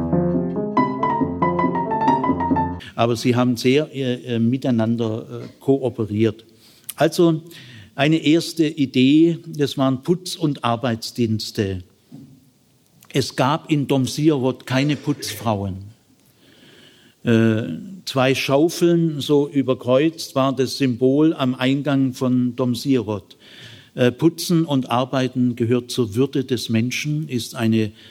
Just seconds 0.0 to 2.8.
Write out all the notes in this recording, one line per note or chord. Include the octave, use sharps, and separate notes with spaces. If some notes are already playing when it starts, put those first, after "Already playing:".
Already playing: E2
F3
C3
G#3
C3 B5
A3 B5
A#5
F2
F3 B5
B5
C3
A#5
A3
A5
A5
C3 A#5
B5
F2
A#5
F2
A5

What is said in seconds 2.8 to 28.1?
aber sie haben sehr äh, äh miteinander äh, kooperiert. Also eine erste Idee, das waren Putz- und Arbeitsdienste. Es gab in Domsirwot keine Putzfrauen. Äh, zwei Schaufeln so überkreuzt war das Symbol am Eingang von Domsirot. Äh, Putzen und Arbeiten gehört zur Würde des Menschen, ist eine